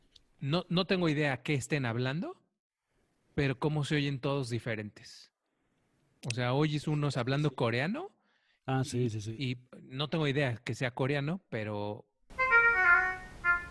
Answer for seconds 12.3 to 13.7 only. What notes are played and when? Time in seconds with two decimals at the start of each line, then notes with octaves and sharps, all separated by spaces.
12.39 C5
12.51 A#4
12.63 A#4
12.74 F#4
12.84 F4
12.94 F#4
13.45 F4